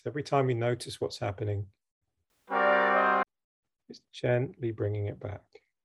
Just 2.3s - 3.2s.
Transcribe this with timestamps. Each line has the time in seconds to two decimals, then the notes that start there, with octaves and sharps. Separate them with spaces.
2.51 G3 C4 F#4 A#4 D5
2.93 C5 D#5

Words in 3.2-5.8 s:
it's gently bringing it back,